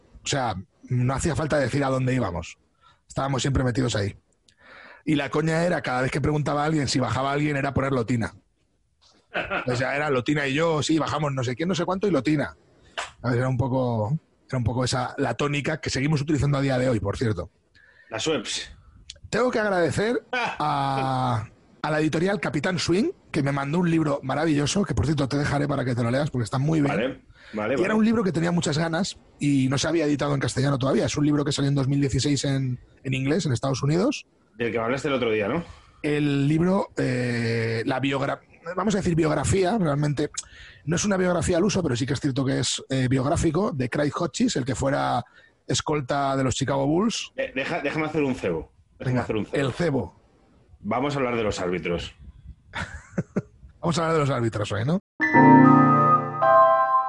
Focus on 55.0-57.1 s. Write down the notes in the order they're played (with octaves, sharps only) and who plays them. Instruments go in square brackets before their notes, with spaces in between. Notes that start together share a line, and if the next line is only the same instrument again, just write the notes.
[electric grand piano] D#4 A6 B6
[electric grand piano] A#2 D3 C4 [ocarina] A#5
[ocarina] D#6
[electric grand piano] E5 G5 [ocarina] C6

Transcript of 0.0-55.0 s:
O sea, no hacía falta decir a dónde íbamos. Estábamos siempre metidos ahí. Y la coña era, cada vez que preguntaba a alguien si bajaba alguien, era poner Lotina. O sea, era Lotina y yo, sí, bajamos no sé quién, no sé cuánto y Lotina. Era un poco, era un poco esa la tónica que seguimos utilizando a día de hoy, por cierto. Las webs. Tengo que agradecer a, a la editorial Capitán Swing, que me mandó un libro maravilloso, que por cierto te dejaré para que te lo leas porque está muy bien. Vale, vale. Y vale. era un libro que tenía muchas ganas y no se había editado en castellano todavía. Es un libro que salió en 2016 en, en inglés, en Estados Unidos. Del que me hablaste el otro día, ¿no? El libro, eh, la biografía, vamos a decir biografía, realmente no es una biografía al uso, pero sí que es cierto que es eh, biográfico, de Craig Hodges, el que fuera escolta de los Chicago Bulls. Eh, deja- déjame hacer un cebo. Déjame Venga, hacer un cebo. el cebo. Vamos a hablar de los árbitros. Vamos a hablar de los árbitros hoy, ¿no?